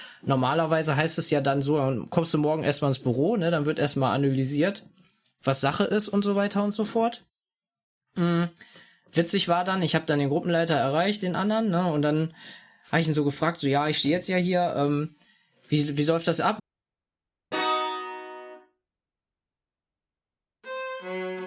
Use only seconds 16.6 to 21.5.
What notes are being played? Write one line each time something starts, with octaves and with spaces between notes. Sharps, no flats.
B3 D#4 F#4
C5
F#3